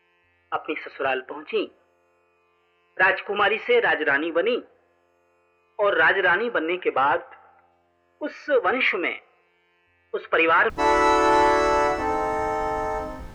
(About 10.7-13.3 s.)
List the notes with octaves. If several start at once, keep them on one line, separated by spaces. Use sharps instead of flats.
D4 E4 F#4 A4 B5 E6
C4 D#4 A4